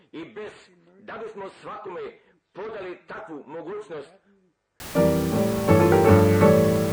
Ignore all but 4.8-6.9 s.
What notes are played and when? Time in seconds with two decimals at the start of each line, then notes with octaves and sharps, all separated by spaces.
4.95 F2 E3 G3 A#4 D5
5.32 A2 G3
5.68 G2 E3 A3 A4 C#5
5.80 F4 A4
5.92 G4 A#4
6.04 G2 F3 A3 A4 C#5
6.41 A2 E3 G3 A4 C#5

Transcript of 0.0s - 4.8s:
I bez da bismo svakome podali takvu mogućnost